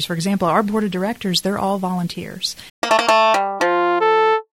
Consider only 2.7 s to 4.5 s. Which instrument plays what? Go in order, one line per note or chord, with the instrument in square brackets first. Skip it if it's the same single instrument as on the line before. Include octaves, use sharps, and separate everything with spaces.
[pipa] A#3
A3
A#3
A3
G3
[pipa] F3 [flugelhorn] F4
[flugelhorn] A4